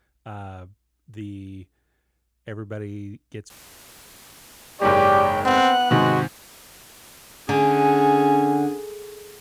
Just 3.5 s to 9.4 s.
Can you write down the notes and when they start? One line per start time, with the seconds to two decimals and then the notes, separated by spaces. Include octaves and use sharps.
4.81 F#1 G#2 G#3 G4 C#5 D5 G5
5.45 B3 C4 F#5 F#6
5.91 G#2 C3 D#3 G#3 F#4
7.49 D3 C#4 G#4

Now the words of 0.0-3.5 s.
uh, the everybody gets